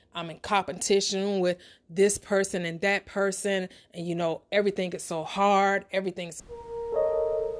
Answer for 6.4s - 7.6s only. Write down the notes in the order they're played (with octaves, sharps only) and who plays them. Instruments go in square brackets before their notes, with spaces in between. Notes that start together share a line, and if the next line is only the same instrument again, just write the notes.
[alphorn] A#4
[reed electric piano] A4 C#5 D#5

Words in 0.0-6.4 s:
I'm in competition with this person and that person. And you know, everything is so hard. Everything's